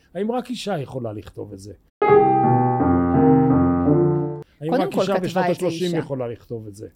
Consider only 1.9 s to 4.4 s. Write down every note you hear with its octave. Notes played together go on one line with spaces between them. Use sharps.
G#4
C2 G4
B2
F2
C3 D#3
F2
D3 F3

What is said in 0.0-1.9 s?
האם רק אישה יכולה לכתוב את זה?